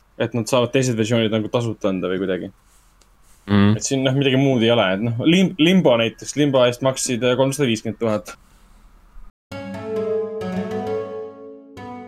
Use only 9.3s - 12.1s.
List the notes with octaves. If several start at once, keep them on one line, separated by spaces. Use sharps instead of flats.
C#4
A3
G#3
F#3
G#3
A3
B3
C#4
B3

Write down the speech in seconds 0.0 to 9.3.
et nad saavad teised versioonid nagu tasuta anda või kuidagi. mm.. et siin noh, midagi muud ei ole, et noh, lim-, limbo näiteks, limbo eest maksid kolmsada viiskümmend tuhat.